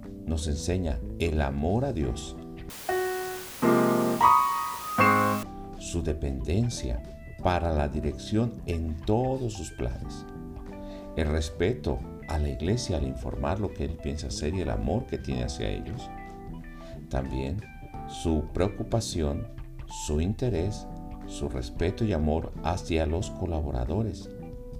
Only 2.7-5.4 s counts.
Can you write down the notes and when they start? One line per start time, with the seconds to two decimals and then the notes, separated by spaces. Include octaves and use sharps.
2.89 F#4
3.62 C3 F3 G#3 A#3
4.21 A#5 B5 C#6 D#6
4.98 G#2 C4 C#6 C7 E7